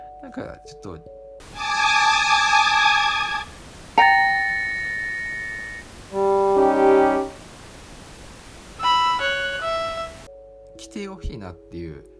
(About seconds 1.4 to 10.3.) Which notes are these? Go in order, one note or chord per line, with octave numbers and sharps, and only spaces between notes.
G#5 A5 D6 D#6 G#6
G5 A#5 A6 A#6 C#7
G3
C#4 D#4 G4
B5 E6
C#5 F#6
E5